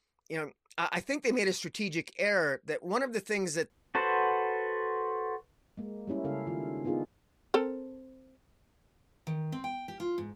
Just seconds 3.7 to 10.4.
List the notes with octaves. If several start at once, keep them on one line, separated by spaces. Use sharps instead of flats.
F#4 A4 B4 C5 F#5
G#3 A#3
G3 A#3 C#4 E4
C#3 G#3 C#4 E4 A4 F5
D#3 E4 F4
B3 D4 D#4 F4 G#4
C4 A4 A#4
D#3
C4
G5
G4
F4
G#2